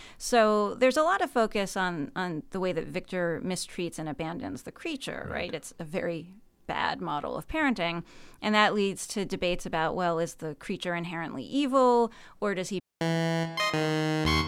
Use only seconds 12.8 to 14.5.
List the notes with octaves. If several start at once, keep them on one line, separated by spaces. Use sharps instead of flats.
E3
D#5 C6
D#3
D#2 C6 C#6